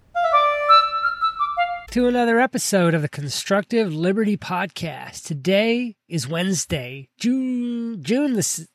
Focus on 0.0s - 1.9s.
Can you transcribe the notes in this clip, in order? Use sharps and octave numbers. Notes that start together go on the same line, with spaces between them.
F5
E5
D5 D6
E6
F6
E6
D6
F5